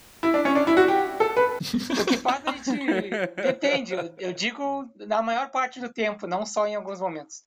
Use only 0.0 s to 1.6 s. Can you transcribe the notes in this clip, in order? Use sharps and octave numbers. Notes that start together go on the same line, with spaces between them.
E4
D4
C#4
D4
E4
F#4
G4
A4
B4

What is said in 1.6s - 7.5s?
o que faz a gente depende, eu, digo na maior parte do tempo, não só em alguns momentos.